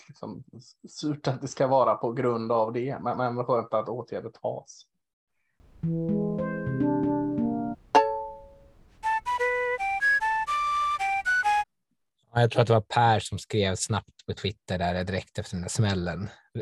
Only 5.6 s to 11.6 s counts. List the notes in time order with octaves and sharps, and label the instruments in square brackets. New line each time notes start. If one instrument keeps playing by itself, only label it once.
[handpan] E3
G#3
C5
C3
D4
D4
A#3
[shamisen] A4 C#5 A5
[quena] A5
B5
B4
G5
G#6
A5
D6
G5
F#6
G#5